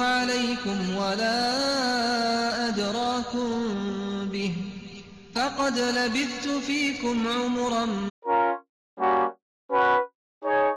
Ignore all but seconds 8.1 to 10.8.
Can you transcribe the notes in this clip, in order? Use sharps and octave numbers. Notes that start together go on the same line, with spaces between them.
C#4 F4 A#4
G3 A#3 C#4 F#4
C#4 F#4 B4
D#4 G#4 C#5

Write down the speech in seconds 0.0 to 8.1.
عليكم ولا أدراكم به فقد لبثت فيكم عمرا